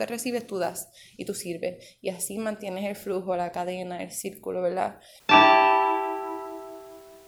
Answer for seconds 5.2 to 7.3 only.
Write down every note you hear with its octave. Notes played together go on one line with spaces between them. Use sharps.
E4 G4 A5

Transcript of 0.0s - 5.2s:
que recibes tú das y tú sirves. Y así mantienes el flujo, la cadena, el círculo, ¿verdad?